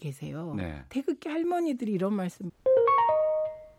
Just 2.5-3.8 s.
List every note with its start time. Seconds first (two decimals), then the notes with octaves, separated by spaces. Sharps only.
2.66 C5
2.77 A#4
2.88 C#6
2.98 A#5
3.09 D#5